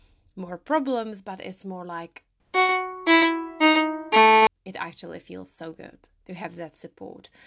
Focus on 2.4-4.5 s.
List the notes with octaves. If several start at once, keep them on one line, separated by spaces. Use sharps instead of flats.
F#4
E4
D#4
A3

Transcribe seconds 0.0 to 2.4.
more problems, but it's more like